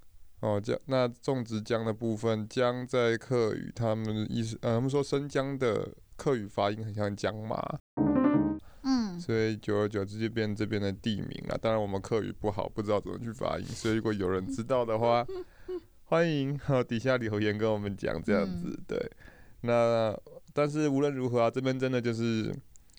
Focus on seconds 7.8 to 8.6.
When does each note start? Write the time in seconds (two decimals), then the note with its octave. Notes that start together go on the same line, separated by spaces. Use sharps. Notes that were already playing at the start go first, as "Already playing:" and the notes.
7.97 D#2 D3 G#3 D#4
8.06 D4
8.15 C4
8.24 D4
8.33 D#2 D3 G#3 D#4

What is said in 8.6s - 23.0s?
嗯，所以久而久之就变这边的地名了。当然我们客语不好，不知道怎么去发音，所以如果有人知道的话，欢迎好底下留言跟我们讲这样子。嗯、对，那但是无论如何啊，这边真的就是